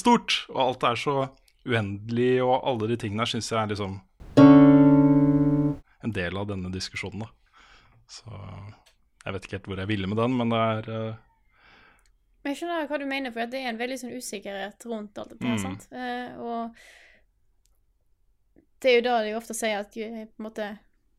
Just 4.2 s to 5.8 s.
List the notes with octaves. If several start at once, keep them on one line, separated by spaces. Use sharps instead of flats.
D3 C#4